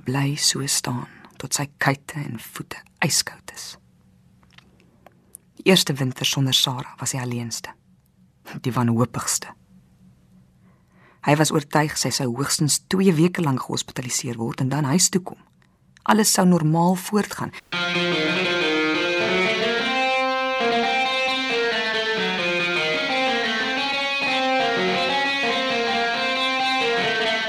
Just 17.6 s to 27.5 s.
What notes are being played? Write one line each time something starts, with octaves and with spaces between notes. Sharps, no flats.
F3
F3
D#3
F3
F#3
F3
D#3
F3
A3
F#3
A3
A#3
C4
A#3
A#3
C4
C4
C4
A#3
A3
A3
F#3
F3
F3
D#3
C#4
C4
A#3
A3
C4
C#4
C#4
C#4
C4
A#3
F#3
A#3
C4
C#4
C#4
A#3
C4
A#3
C4
A#3
C4
C4
C4
A#3
F#3
A3
A#3
A3